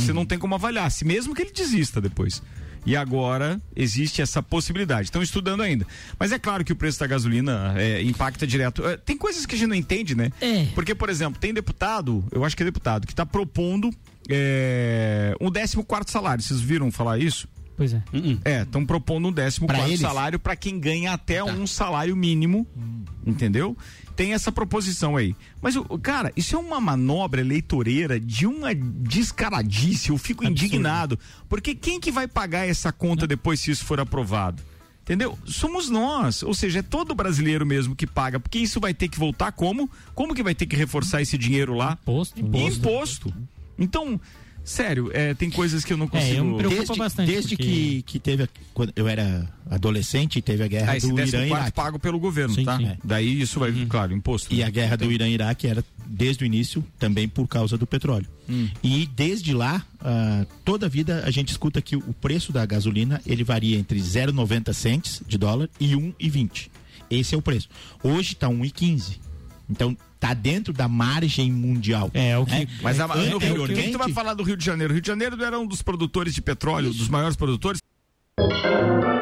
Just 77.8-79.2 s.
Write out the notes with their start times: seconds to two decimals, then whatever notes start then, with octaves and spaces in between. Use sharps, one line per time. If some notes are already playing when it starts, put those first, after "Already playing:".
78.38 F2 G#2 E3 G3 G#3 G#6
78.50 B5 C#6 F6
78.64 F3 G3 G#3 D#4 C5 F5
78.79 A2 F3 F#3 B3 F4
79.02 A#3 B3 A4 D5